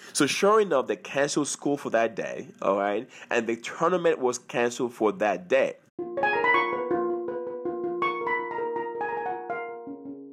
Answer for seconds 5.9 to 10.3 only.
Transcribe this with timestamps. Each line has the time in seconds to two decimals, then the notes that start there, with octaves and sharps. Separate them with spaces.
5.99 F4
6.17 C#5
6.23 G#5
6.33 A#4 A#5
6.44 B5
6.54 F4 C#6
6.73 B4
6.91 F4
7.10 F4
7.28 B4
7.47 B4
7.65 F4
7.84 F4
8.02 A#4 C#6
8.21 A#4
8.27 B5
8.39 F4
8.51 A#5
8.58 A#4
8.76 F4 A#5
8.95 A#4
9.01 G#5
9.09 A#5
9.13 A#4 G#5
9.26 F#5
9.31 F4
9.50 A#4 F5
9.69 A#4
9.87 C#4
10.05 C#4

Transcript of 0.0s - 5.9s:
So sure enough, they canceled school for that day. All right. And the tournament was canceled for that day.